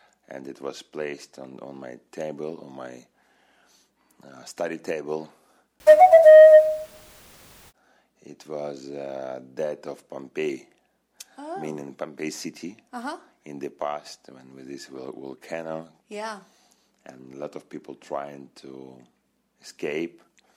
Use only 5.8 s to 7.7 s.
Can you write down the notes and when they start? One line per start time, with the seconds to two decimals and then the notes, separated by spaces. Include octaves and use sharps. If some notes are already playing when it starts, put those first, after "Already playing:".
5.87 D#5
6.00 F#5
6.12 E5
6.24 D#5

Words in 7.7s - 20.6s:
it was uh, that of Pompeii oh. meaning Pompeii city uh-huh. in the past when with this volcano yeah and a lot of people trying to escape.